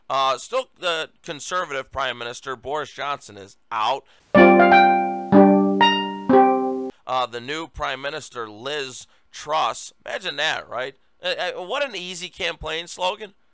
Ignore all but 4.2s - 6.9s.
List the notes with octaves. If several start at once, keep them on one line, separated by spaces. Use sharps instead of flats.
G3 C4 F4 D5
F5
G5
G3 D4 G4
A#5
C4 G4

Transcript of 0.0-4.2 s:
Uh, still, the conservative prime minister Boris Johnson is out.